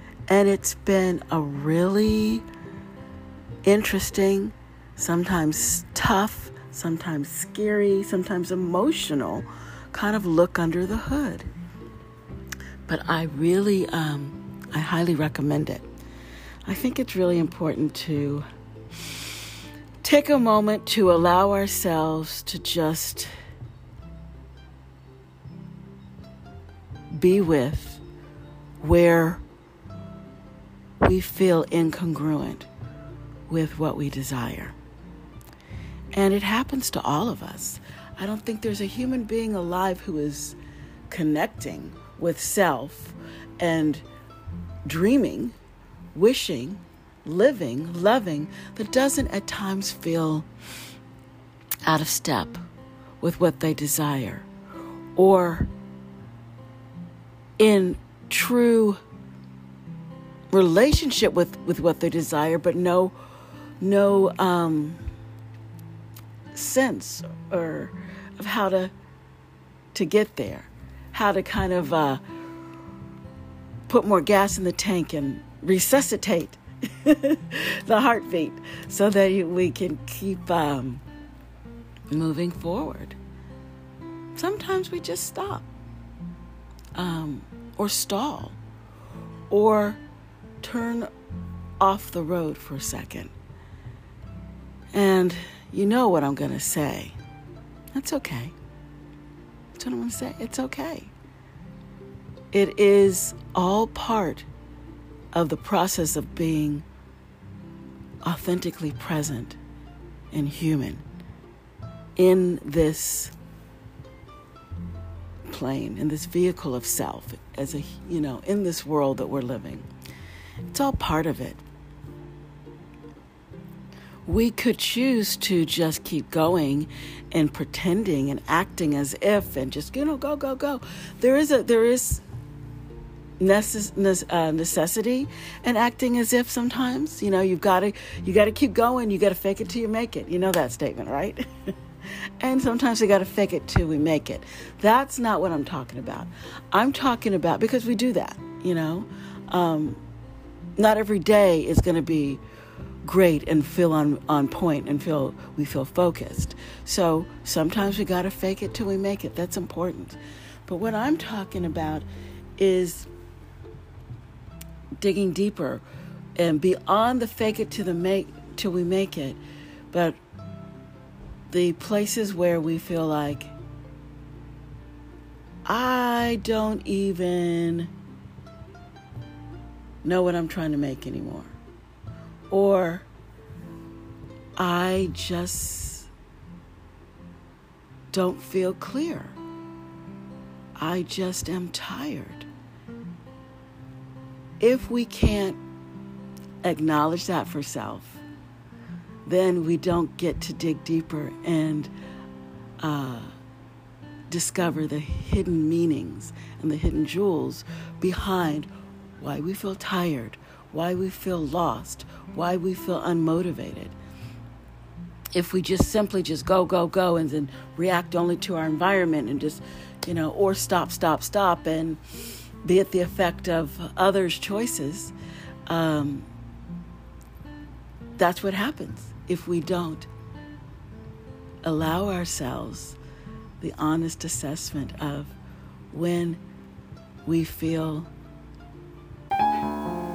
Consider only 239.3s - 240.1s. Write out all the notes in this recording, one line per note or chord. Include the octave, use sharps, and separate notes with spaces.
G5
D2 G#5
D2
F3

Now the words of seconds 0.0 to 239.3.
and it's been a really interesting, sometimes tough, sometimes scary, sometimes emotional kind of look under the hood. But I really um, I highly recommend it. I think it's really important to take a moment to allow ourselves to just be with where we feel incongruent with what we desire. And it happens to all of us. I don't think there's a human being alive who is connecting with self and dreaming, wishing, living, loving that doesn't at times feel out of step with what they desire or in true relationship with, with what they desire, but no no um, sense or of how to to get there, how to kind of uh, put more gas in the tank and resuscitate the heartbeat so that we can keep um, moving forward. Sometimes we just stop um, or stall or turn off the road for a second. And you know what I'm going to say. That's okay. That's what I'm going to say. It's okay. It is all part of the process of being authentically present and human in this plane, in this vehicle of self, as a, you know, in this world that we're living. It's all part of it. We could choose to just keep going and pretending and acting as if and just, you know, go, go, go. There is a, there is necessity and acting as if sometimes you know you've got to you got to keep going you got to fake it till you make it. You know that statement right? And sometimes we got to fake it till we make it. That's not what i'm talking about. I'm talking about because we do that you know? Um, not every day is going to be great and feel on, on point and feel we feel focused. So sometimes we got to fake it till we make it. That's important. But what i'm talking about is digging deeper and beyond the fake it to the make till we make it, but the places where we feel like I don't even know what I'm trying to make anymore. Or I just don't feel clear. I just am tired if we can't acknowledge that for self, then we don't get to dig deeper and uh, discover the hidden meanings and the hidden jewels behind why we feel tired, why we feel lost, why we feel unmotivated. If we just simply just go, go, go and then react only to our environment and just, you know, or stop, stop, stop and be it the effect of others' choices, um, that's what happens if we don't allow ourselves the honest assessment of when we feel